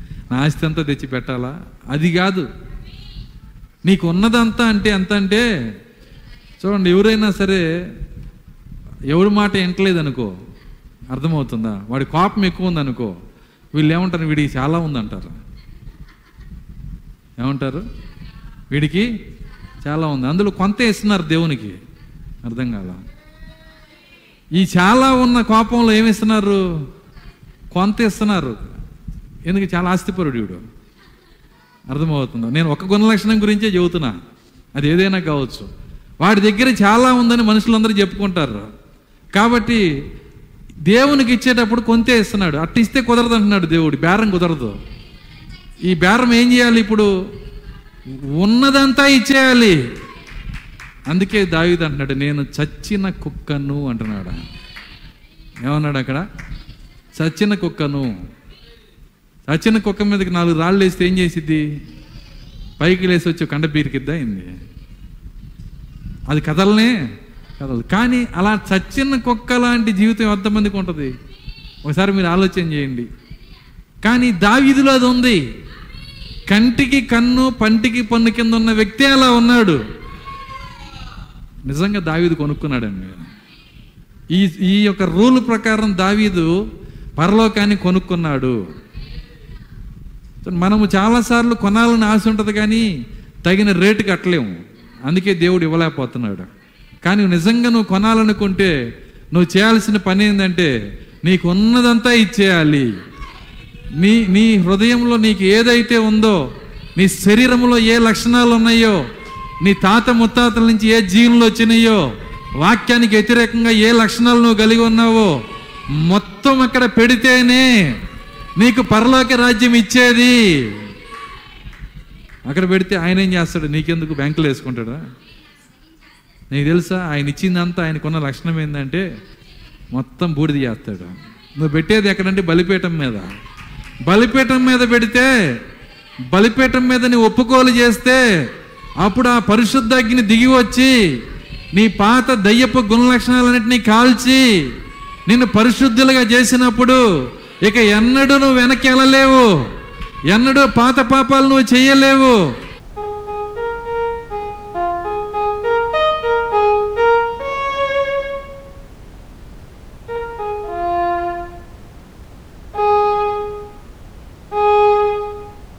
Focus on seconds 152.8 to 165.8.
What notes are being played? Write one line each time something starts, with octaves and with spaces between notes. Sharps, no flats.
G#4
G#4
A#4
A#4
G#4
F4
G#4
G#4
A#4
D#5
A#4
G#4
A#4
C#5
A#4
G#4
F4
G#4
G#4